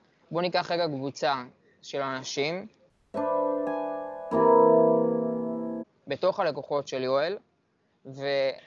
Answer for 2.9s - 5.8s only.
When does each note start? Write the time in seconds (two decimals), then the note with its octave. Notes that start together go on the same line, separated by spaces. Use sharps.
3.14 D4 B4 C5 E5
3.67 G#5
4.31 C3 E3 A#3 E4